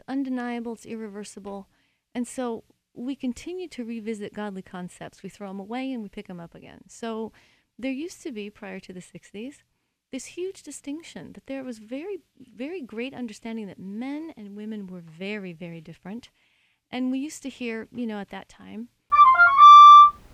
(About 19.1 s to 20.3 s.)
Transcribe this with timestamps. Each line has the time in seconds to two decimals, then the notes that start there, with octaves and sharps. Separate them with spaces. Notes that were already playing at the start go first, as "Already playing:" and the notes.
19.13 D6
19.24 C6
19.35 F5
19.47 C#6
19.58 D6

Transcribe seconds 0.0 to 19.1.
undeniable, it's irreversible, and so we continue to revisit godly concepts. We throw them away and we pick them up again. So there used to be prior to the 60s this huge distinction that there was very very great understanding that men and women were very very different. And we used to hear, you know, at that time,